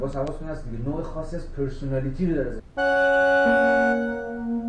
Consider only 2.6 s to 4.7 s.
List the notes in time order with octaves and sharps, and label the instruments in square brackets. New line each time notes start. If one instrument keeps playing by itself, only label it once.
[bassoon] C#4 [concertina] F#5 [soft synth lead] F#6
[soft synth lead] A#3